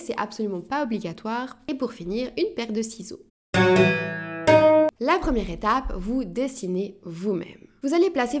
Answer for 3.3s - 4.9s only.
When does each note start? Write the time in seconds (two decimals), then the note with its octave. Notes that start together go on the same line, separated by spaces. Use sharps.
3.54 F#3
3.76 E3
4.47 D#4